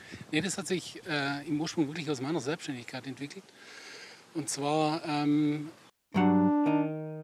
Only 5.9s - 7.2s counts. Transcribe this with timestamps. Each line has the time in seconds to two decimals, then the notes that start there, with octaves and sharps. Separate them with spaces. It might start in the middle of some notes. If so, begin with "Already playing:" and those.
6.14 G2 F#3 D4 F#5
6.66 D#3 D#4